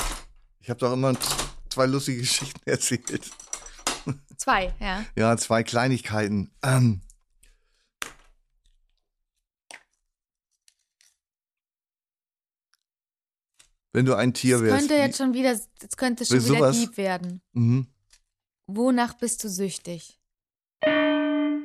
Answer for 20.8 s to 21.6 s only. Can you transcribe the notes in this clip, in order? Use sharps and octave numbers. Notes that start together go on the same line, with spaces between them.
D4 D#5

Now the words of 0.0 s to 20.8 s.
Ich habe doch immer zwei lustige Geschichten erzählt. zwei, ja. Ja, zwei Kleinigkeiten. Ähm. Wenn du ein Tier Das wärst. könnte jetzt schon wieder, das könnte schon wieder sowas? deep werden. mhm. Wonach bist du süchtig?